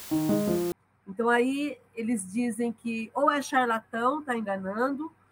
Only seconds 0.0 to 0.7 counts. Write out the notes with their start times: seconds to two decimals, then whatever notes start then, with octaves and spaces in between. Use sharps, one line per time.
0.11 D#3
0.29 G#3
0.47 F3